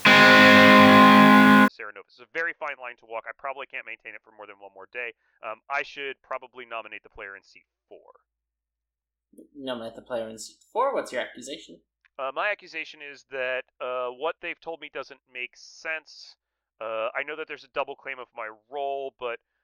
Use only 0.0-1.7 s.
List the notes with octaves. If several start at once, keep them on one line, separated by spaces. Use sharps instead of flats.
G#3 C4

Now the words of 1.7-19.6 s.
Cerenovus. It's a very fine line to walk. I probably can't maintain it for more than one more day. Um, I should probably nominate the player in seat four. Nominate the player in seat four. What's your accusation? Uh, my accusation is that uh, what they've told me doesn't make sense. Uh, I know that there's a double claim of my role, but